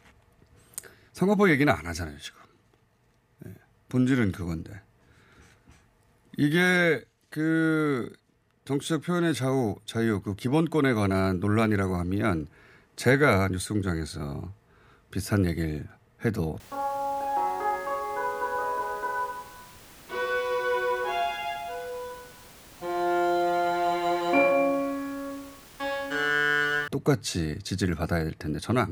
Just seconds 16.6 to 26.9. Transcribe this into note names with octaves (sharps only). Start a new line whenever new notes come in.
C#4
G#5
F#3
G#4
C#5
B4
B4
D#5
B4
B4
F#4 B4
F5 G#5
B4
F3 F5
C#4 D7
C#4
D3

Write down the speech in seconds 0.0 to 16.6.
선거법 얘기는 안 하잖아요. 지금. 예. 본질은 그건데 이게 그 정치적 표현의 자유, 자유 그 기본권에 관한 논란이라고 하면 제가 뉴스공장에서 비슷한 얘기를 해도